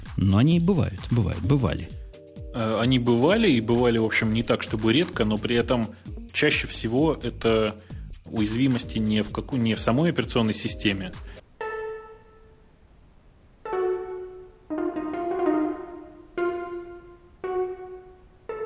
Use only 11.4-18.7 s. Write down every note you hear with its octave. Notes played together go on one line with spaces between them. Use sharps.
A4
A4
F#4
D#4
F4
D#4
F4
F#4
F4
D#4
F4
F4
F#4
A4